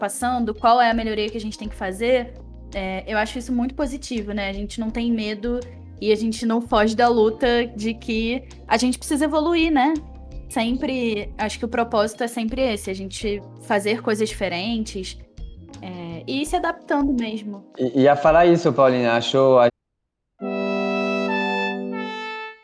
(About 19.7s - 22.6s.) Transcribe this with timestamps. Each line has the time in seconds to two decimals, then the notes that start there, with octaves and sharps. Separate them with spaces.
20.41 G3 B3 E5
21.28 A5
21.93 A4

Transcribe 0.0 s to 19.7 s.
passando, qual é a melhoria que a gente tem que fazer é, eu acho isso muito positivo, né? A gente não tem medo e a gente não foge da luta de que a gente precisa evoluir, né? Sempre, acho que o propósito é sempre esse, a gente fazer coisas diferentes é, e ir se adaptando mesmo. E, e, a falar isso, Paulina, achou, a